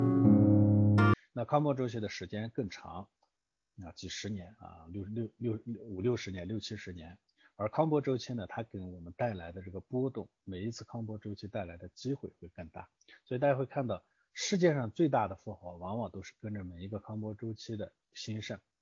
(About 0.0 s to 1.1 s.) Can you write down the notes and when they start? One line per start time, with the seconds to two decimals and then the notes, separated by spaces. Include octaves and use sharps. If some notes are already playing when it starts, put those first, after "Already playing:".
Already playing: A#2 C#3 F#3 C#4
0.25 G#2
0.98 A#3 F4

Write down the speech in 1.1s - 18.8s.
那康波周期的时间更长，啊，几十年啊，六六六五六十年，六七十年。而康波周期呢，它给我们带来的这个波动，每一次康波周期带来的机会会更大。所以大家会看到。世界上最大的富豪，往往都是跟着每一个康波周期的兴盛